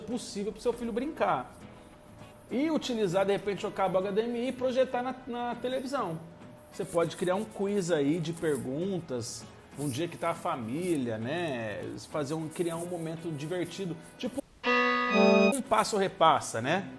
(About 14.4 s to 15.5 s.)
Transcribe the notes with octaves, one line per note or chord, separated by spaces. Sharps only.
B3 C#5
G3 A3 D#6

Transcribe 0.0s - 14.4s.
possível para o seu filho brincar. E utilizar, de repente, o cabo HDMI e projetar na, na televisão. Você pode criar um quiz aí de perguntas, um dia que tá a família, né? Fazer um, criar um momento divertido, tipo